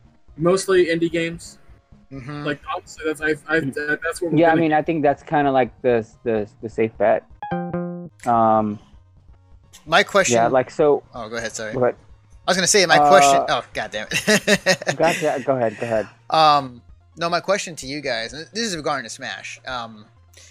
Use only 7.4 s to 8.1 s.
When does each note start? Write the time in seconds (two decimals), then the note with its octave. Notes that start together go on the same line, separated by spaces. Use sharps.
7.42 G#5
7.51 F3 G5
7.74 F3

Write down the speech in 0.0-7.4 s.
mostly indie games. hmm Like honestly, that's I, I that's what. We're Yeah, I gonna mean I think that's kind of like the the the safe bet.